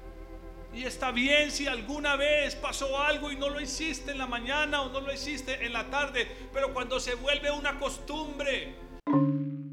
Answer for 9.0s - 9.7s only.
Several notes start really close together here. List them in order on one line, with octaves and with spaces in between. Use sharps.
D4 C#4 D3